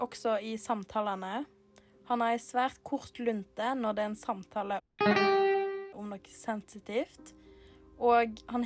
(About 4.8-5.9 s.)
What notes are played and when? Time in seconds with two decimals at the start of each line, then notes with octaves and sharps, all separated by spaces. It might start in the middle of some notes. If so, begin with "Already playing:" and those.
5.01 G#4
5.06 G#3
5.11 F#4
5.16 G4